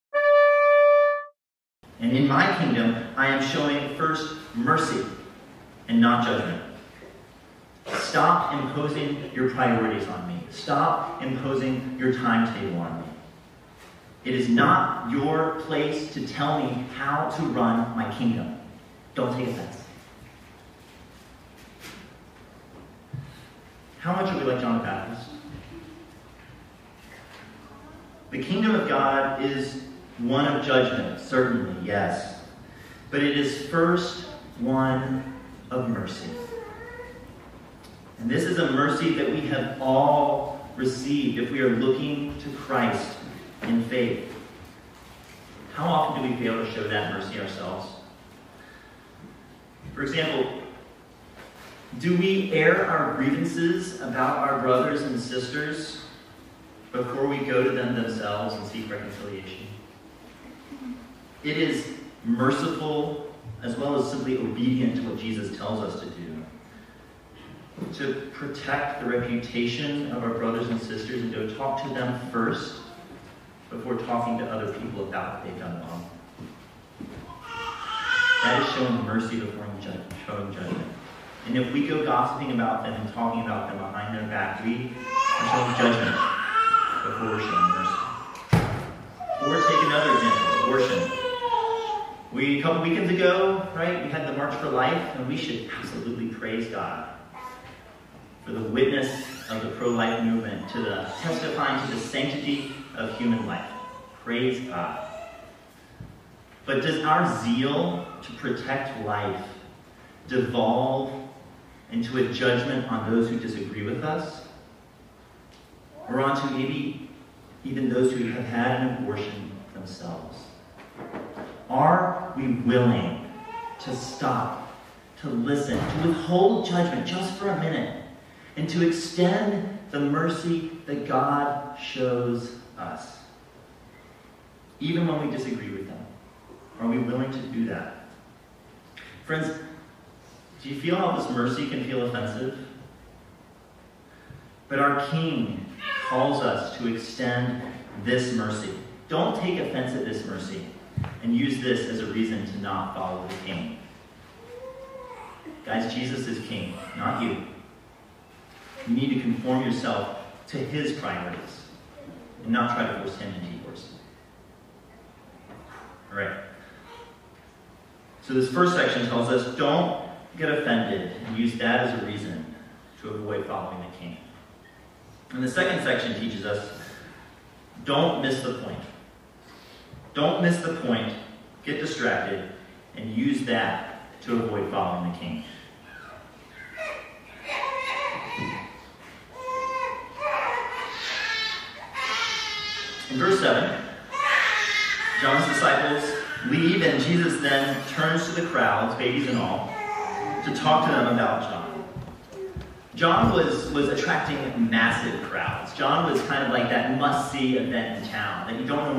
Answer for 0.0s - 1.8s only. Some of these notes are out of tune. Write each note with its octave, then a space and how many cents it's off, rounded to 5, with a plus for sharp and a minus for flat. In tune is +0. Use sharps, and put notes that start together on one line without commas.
D5 -15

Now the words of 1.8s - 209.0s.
and in my kingdom, I am showing first mercy and not judgment. Stop imposing your priorities on me. Stop imposing your timetable on me. It is not your place to tell me how to run my kingdom. Don't take offense. How much are we like John the Baptist? The kingdom of God is one of judgment, certainly, yes. But it is first one of mercy. And this is a mercy that we have all received if we are looking to Christ in faith. How often do we fail to show that mercy ourselves? For example, do we air our grievances about our brothers and sisters before we go to them themselves and seek reconciliation? It is merciful as well as simply obedient to what Jesus tells us to do to protect the reputation of our brothers and sisters and go talk to them first before talking to other people about what they've done wrong. That is showing mercy before showing judgment. And if we go gossiping about them and talking about them behind their back, we are showing judgment before we're showing mercy. Or take another example, abortion. We, a couple weekends ago, right, we had the March for Life, and we should absolutely praise God for the witness of the pro-life movement, to the testifying to the sanctity of human life. Praise God. But does our zeal to protect life devolve into a judgment on those who disagree with us? Or onto maybe even those who have had an abortion themselves? Are we willing to stop, to listen, to withhold judgment just for a minute? And to extend the mercy that God shows us. Even when we disagree with them. Are we willing to do that? Friends, do you feel how this mercy can feel offensive? But our King calls us to extend this mercy. Don't take offense at this mercy and use this as a reason to not follow the King. Guys, Jesus is King, not you. You need to conform yourself to his priorities and not try to force him into yours. All right. So this first section tells us don't get offended and use that as a reason to avoid following the king. And the second section teaches us don't miss the point. Don't miss the point, get distracted, and use that to avoid following the king. In verse 7, John's disciples leave, and Jesus then turns to the crowds, babies and all, to talk to them about John. John was, was attracting massive crowds. John was kind of like that must see event in town that you don't know